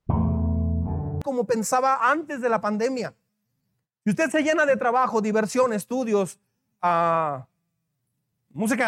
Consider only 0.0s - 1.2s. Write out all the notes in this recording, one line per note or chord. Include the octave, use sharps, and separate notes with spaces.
E2 B2 A3
F#2 D3